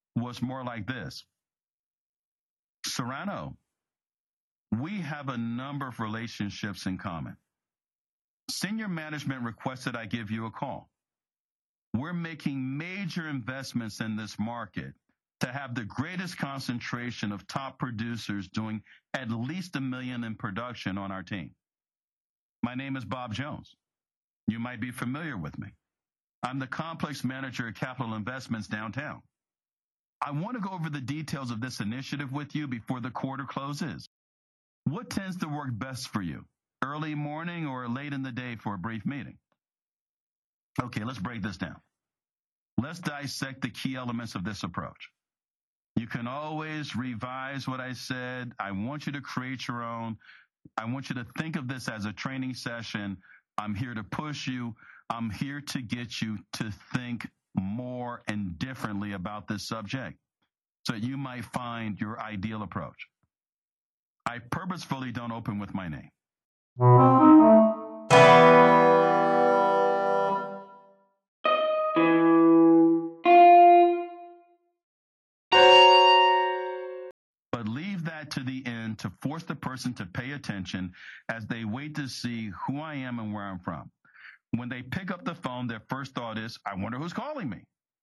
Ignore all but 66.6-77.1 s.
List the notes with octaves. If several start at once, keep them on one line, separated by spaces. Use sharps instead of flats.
B2
C4
D#4
A3
E3 G3 B3
D#5
E3
F4
F#4 C5 C#5 A#5